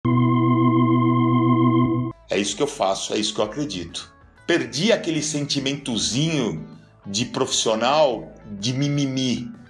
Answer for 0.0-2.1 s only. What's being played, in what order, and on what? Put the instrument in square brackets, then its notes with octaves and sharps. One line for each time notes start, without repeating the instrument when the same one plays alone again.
[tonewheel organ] B2 B3 E4 C6